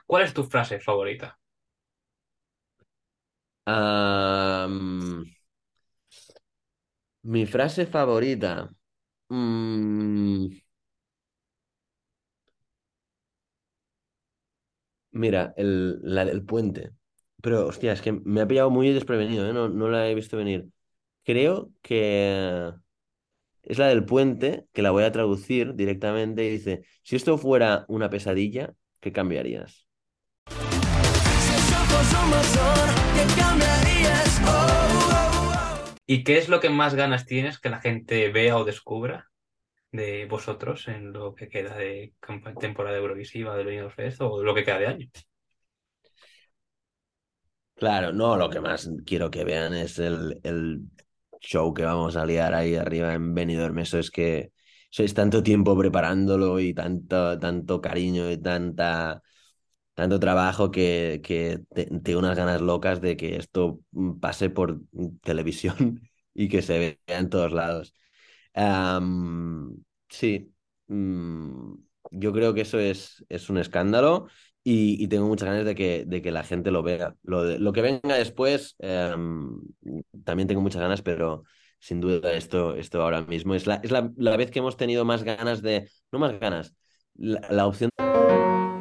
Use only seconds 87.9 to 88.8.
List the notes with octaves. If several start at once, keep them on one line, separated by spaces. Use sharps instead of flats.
C4 C#5
A#3
F#3